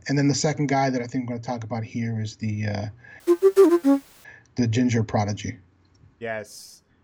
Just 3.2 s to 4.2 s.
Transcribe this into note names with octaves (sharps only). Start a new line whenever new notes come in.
F4
G4
G4
D#4
F4
C#4